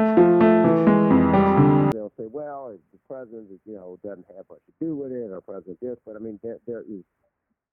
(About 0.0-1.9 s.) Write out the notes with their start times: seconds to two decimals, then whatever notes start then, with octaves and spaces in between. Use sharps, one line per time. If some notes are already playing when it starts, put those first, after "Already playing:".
Already playing: A3
0.17 F3
0.41 A3
0.64 E3
0.87 G#3
1.10 F2
1.33 G3
1.57 D3